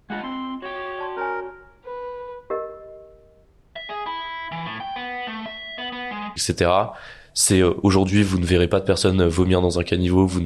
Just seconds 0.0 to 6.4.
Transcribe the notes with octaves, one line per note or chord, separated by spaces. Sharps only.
G#3 D4 F4 D#5 F5 F#5 A5
C4 C6
F#4 C#5 G5
D5 A5 C6
C#4 A#4 C#5 G#5
B4
G4 A#4 D#5
E5
G#4
E4
E3
A2
G5
B3
A3
E5
B3
B3
G#3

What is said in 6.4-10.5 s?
etc. C'est euh, aujourd'hui, vous ne verrez pas de personnes vomir dans un caniveau, vous ne